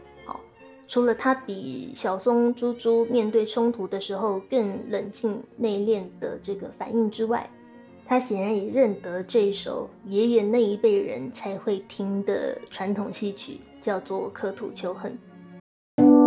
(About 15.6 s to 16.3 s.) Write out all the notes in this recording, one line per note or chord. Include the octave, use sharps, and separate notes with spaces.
B3 D4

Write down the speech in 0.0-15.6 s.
好，除了他比小松、猪猪面对冲突的时候更冷静内敛的这个反应之外，他显然也认得这首爷爷那一辈人才会听的传统戏曲，叫做《刻土求恨》。